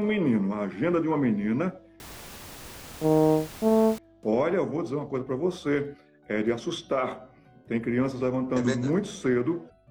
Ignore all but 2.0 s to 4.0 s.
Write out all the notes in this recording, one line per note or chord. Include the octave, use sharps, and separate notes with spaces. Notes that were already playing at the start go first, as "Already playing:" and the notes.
D#3
A3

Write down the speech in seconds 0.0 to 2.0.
menino, a agenda de uma menina,